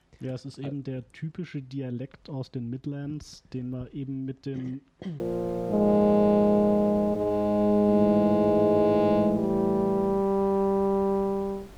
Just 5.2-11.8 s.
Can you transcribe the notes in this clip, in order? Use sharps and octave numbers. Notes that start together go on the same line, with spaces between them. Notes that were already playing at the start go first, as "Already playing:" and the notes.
Already playing: A#2 F3
G#2 G#3
G#2 G#3
A2 E3
G3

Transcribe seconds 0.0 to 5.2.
Ja, es ist eben der typische Dialekt aus den Midlands, den man eben mit dem